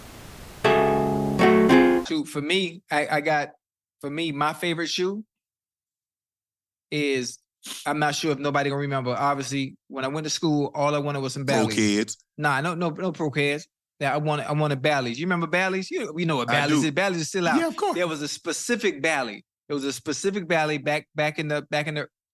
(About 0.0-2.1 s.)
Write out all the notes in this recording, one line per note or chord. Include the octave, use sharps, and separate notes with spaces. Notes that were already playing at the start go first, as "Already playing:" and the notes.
C#2 F#4 G#4 A4 E5
F#3 A3 F#4
C4 F4 G#4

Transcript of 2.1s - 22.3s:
Shoot, for me, I, I got for me, my favorite shoe is I'm not sure if nobody gonna remember. Obviously, when I went to school, all I wanted was some Pro Bally's. kids. Nah, no, no, no Pro Keds. Yeah, I wanted I wanted Bally's. You remember Bally's? You we know what do. is. Bally's is still out. Yeah, of course. There was a specific Bally. It was a specific Bally back back in the back in the,